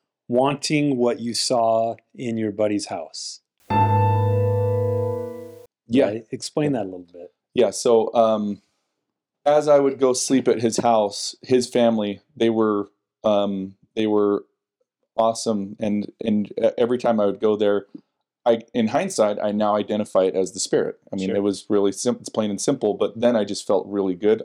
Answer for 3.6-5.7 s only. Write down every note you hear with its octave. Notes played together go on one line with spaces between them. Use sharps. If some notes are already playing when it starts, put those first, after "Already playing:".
G#2 A#3 E4 B4 A5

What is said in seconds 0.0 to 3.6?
wanting what you saw in your buddy's house.